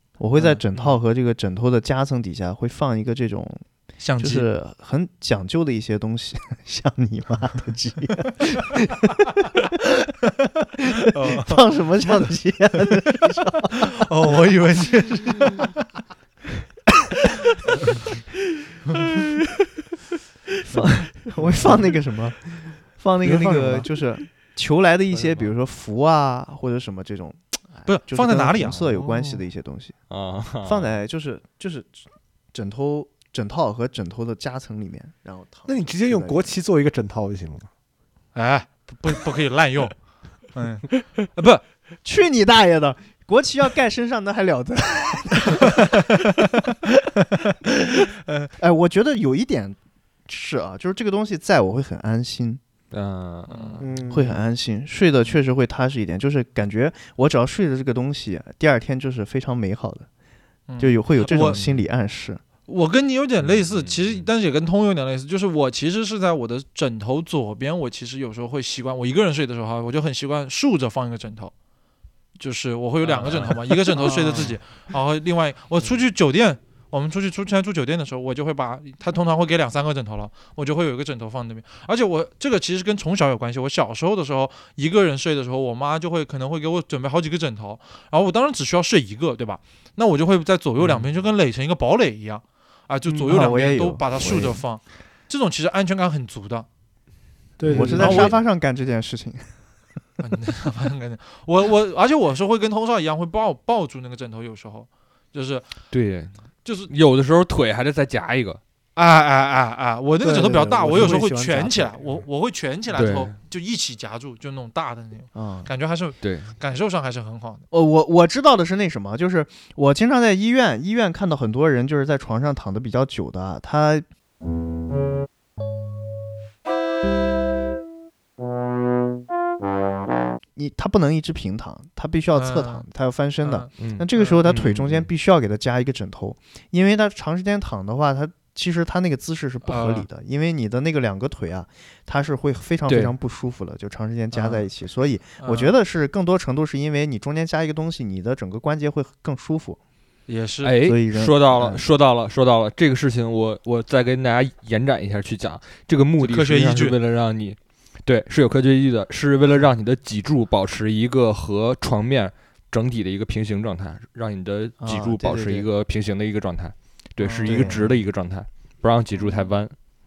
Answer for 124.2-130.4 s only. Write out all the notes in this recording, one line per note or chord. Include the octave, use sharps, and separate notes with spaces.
E2
C#3
G#2 C#5
E4 C5 F#5 B5 D6
C2 G3 G4
B2
F4
G2
B1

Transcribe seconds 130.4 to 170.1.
你他不能一直平躺，他必须要侧躺，嗯他要翻身的。嗯。嗯。那这个时候他嗯腿中间嗯。必须要给他加一个枕头，因为他长时间躺的话，他其实他那个姿势是不合理啊。的，因为你的那个两个腿啊，它是会非常非常不舒服的，就长时间夹在一起。所以我嗯觉得是更多程度是因为你中间加一个东西，你的整个关节会更舒服。也是，哎所以人，说到了，嗯。说到了，说到了这个事情我，我再跟大家延展一下去讲，这个目的科学依据。为了让你，对，是有科学依据的，是为了让你的脊柱保持一个和床面整体的一个平行状态，让你的脊啊柱保持一个平行的一个状态，对，哦对是一个直的一个状态，不让脊柱太弯。